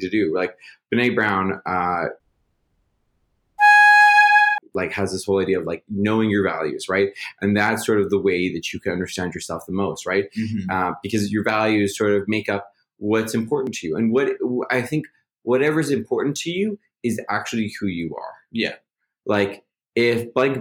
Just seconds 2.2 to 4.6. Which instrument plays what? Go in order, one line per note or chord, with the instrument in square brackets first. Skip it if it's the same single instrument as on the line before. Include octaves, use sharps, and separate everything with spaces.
[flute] G#5